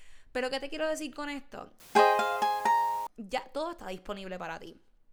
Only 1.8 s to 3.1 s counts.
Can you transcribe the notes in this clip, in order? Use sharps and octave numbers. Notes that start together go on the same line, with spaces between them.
G#4 C5 D#5 G5
F5
G#5
A#5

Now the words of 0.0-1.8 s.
Pero ¿qué te quiero decir con esto?